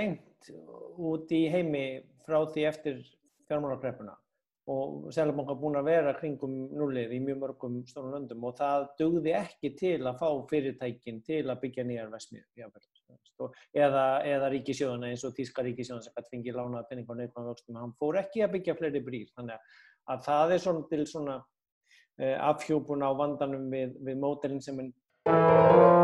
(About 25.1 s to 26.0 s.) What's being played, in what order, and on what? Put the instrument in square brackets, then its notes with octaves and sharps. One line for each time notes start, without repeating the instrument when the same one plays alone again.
[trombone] E3 [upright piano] A4 B4
[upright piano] A#4 C5
A#4 C5
[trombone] F3 [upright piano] B4 C#5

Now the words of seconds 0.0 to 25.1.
reynd út í heimi frá því eftir fjármálarkreppuna og Sælabanka búin að vera kringum nullið í mjög mörgum stórnum löndum og það dugði ekki til að fá fyrirtækin til að byggja nýjar vesmið eða, eða ríkisjóðuna eins og Þíska ríkisjóðuna sem hætti fengið lánað penning á neikvæðan vöxtum, hann fór ekki að byggja fleiri brýr, þannig að það er svona til svona uh, afhjópun á vandanum við, við mótelin sem